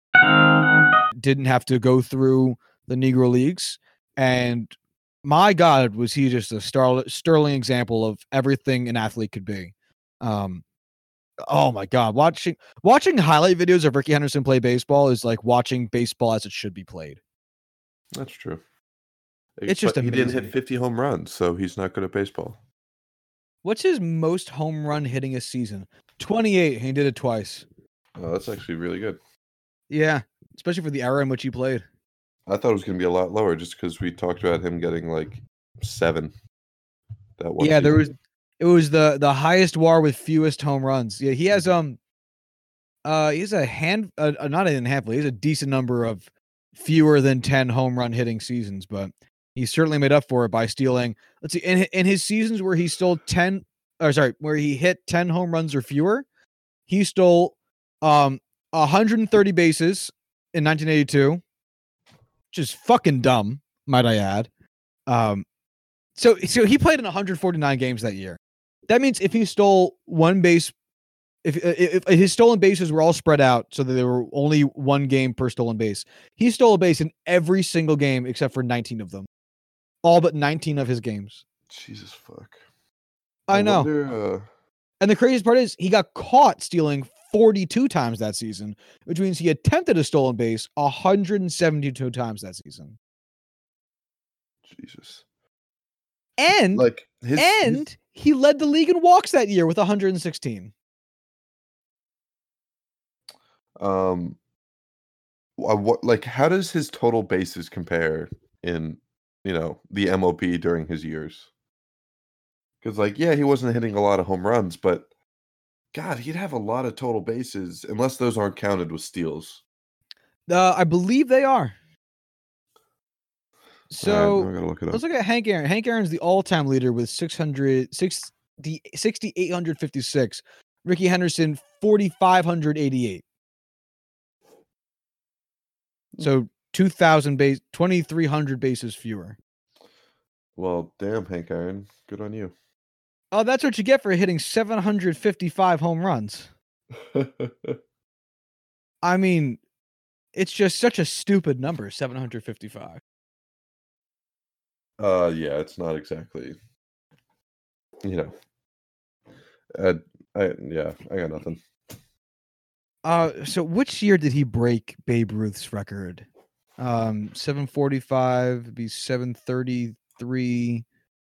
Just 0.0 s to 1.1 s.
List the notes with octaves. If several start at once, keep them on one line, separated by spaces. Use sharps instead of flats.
F#5
D#3 G#3 C4 F5
F#5
D#5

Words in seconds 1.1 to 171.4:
didn't have to go through the Negro Leagues, and my God, was he just a star- sterling example of everything an athlete could be. Um, oh my God, watching watching highlight videos of Rickey Henderson play baseball is like watching baseball as it should be played. that's true. It's just But he didn't hit 50 home runs, so he's not good at baseball. What's his most home run hitting a season? 28. He did it twice. Oh, that's actually really good. Yeah, especially for the era in which he played. I thought it was going to be a lot lower just because we talked about him getting like seven. That one yeah, there was it was the the highest WAR with fewest home runs. Yeah, he has um uh he has a hand uh, uh, not even handful. He has a decent number of fewer than 10 home run hitting seasons, but he certainly made up for it by stealing. Let's see in in his seasons where he stole 10 or sorry, where he hit 10 home runs or fewer, he stole um 130 bases in 1982, which is fucking dumb, might I add. Um so so he played in 149 games that year. That means if he stole one base, if, if, if his stolen bases were all spread out so that there were only one game per stolen base, he stole a base in every single game except for 19 of them. All but 19 of his games. Jesus fuck. I, know. wonder, uh, And the craziest part is he got caught stealing 42 times that season, which means he attempted a stolen base 172 times that season. Jesus. And Like his and his- he led the league in walks that year with 116. um wha- what like how does his total bases compare in you know the MLB during his years? Because like yeah, he wasn't hitting a lot of home runs, but God, he'd have a lot of total bases unless those aren't counted with steals. Uh, I believe they are. So now look it up. let's look at Hank Aaron. Hank Aaron's the all-time leader with 600, 60, 6,856. Rickey Henderson, 4,588. So 2,000 base, 2,300 bases fewer. Well, damn, Hank Aaron, good on you. Oh, that's what you get for hitting 755 home runs. I mean, it's just such a stupid number, 755. uh, yeah, it's not exactly, you know. Uh, I yeah, I got nothing. Uh, so which year did he break Babe Ruth's record? Um, 745 would be 733.